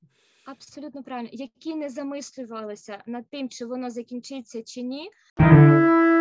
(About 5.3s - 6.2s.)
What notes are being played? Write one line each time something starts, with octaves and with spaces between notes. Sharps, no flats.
D#3 E4
D3